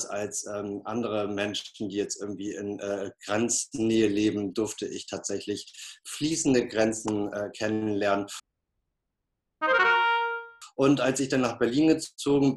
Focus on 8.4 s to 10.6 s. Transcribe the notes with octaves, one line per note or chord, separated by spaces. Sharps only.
D#4
C5
A#4
F#4
A#4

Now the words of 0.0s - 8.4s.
als ähm, andere Menschen, die jetzt irgendwie in äh, Grenznähe leben, durfte ich tatsächlich fließende Grenzen äh, kennenlernen.